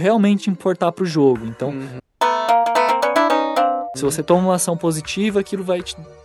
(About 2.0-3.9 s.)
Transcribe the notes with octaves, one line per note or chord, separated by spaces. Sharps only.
A3 B3 A#5
A#3 F5
A#3
A3 B3 A#5
A#3 C4
B3 C#4 D5
D4 E4
C#4 D#4 B4
C4 D4 F5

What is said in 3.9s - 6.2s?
se você toma uma ação positiva, aquilo vai te